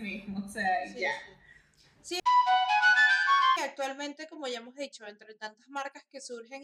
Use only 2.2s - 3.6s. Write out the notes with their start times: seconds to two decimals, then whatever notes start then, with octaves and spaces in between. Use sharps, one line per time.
2.26 B5
2.46 F#5
2.69 G#5
2.82 F#6
2.96 A6
3.09 G6
3.27 C#6
3.41 C6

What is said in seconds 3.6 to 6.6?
actualmente, como ya hemos dicho, entre tantas marcas que surgen